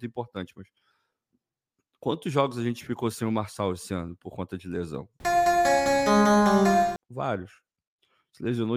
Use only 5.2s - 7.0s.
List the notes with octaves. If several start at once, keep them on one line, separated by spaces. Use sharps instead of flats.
F4
F4
C#4
C#4
G#3
G#3
G3
F4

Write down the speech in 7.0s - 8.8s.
Vários. Se lesionou